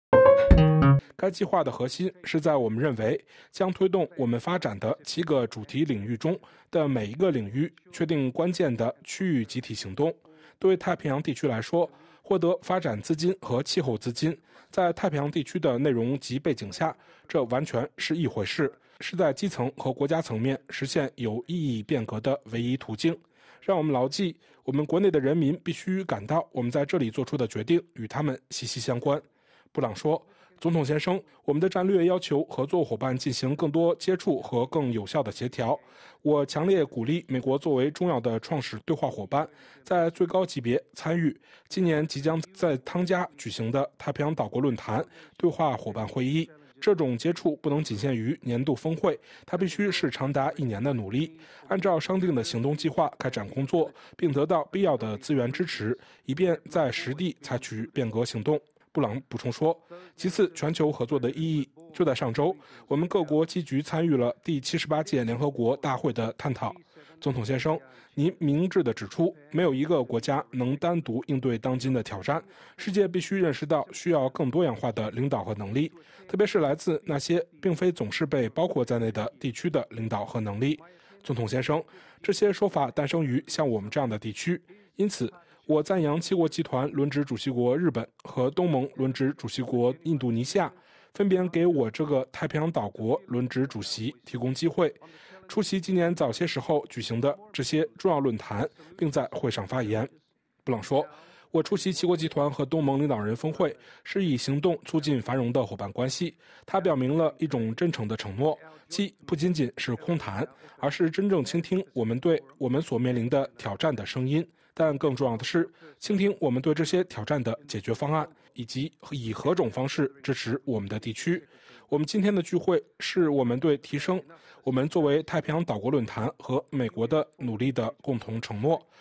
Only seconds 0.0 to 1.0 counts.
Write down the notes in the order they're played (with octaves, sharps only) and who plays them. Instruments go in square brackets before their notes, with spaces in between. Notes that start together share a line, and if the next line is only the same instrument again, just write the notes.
[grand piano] C5
C#5
[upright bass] E3
D#3
C#3